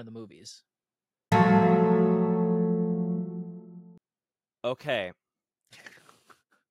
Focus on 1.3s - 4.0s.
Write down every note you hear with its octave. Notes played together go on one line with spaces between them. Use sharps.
F3 F#3 A3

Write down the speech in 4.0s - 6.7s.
Okay,